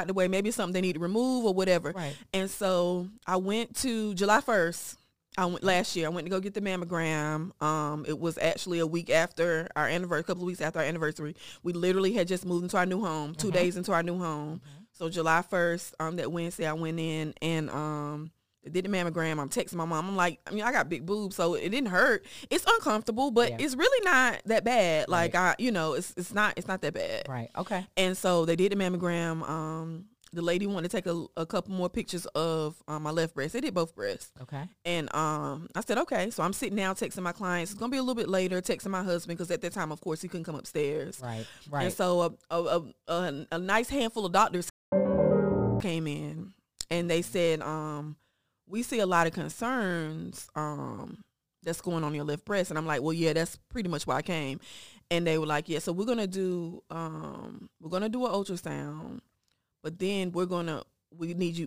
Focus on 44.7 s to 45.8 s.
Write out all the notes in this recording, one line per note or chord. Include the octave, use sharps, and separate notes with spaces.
G3 C5 D5
B4 C#5
D#2
A#4 C5
G3 G#4 A#4
A#1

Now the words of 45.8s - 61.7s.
came in, and they said, um, we see a lot of concerns um, that's going on your left breast. And I'm like, well, yeah, that's pretty much why I came. And they were like, yeah, so we're gonna do um, we're gonna do an ultrasound, but then we're gonna we need you